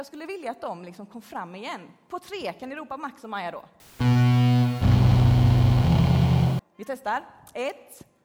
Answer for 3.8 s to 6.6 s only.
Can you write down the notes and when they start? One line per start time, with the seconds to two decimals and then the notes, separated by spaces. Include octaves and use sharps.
4.00 B2
4.81 F#1 B1 G2 B2
5.83 E2 C3 E3 F3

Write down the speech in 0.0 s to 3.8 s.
jag skulle vilja att de liksom kom fram igen. På tre, kan ni ropa Max och Maja då?